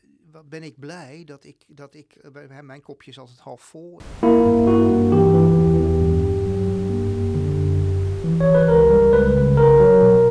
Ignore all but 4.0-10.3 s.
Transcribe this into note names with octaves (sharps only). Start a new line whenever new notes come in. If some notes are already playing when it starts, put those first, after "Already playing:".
A#3 E4
G2
A#3 F#4
G2
E3 G4
E3
E2
E2
G2
G2
F#3
G2
A#3
F#2
D3
F#2
G1
G1
E3
C#5
G1
B4
C#2 A#4
G3
C#2 B4
C#3
B1 A#4
F#3
B2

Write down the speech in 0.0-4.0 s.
wat ben ik blij dat ik, dat ik uh, mijn kopje is altijd half vol.